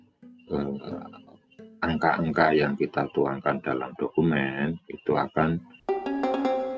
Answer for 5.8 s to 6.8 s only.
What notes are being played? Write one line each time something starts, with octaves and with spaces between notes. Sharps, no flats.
G4
C#4
C4
C#4
C4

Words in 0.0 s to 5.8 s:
eh, angka-angka yang kita tuangkan dalam dokumen itu akan